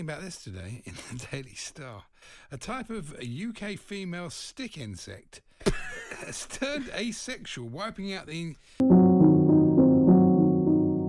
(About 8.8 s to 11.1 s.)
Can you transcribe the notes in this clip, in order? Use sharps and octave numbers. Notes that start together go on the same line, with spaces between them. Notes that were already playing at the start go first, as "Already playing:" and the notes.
Already playing: C4
F#3
D#3
D#4
C4
F#3
D#3
D#4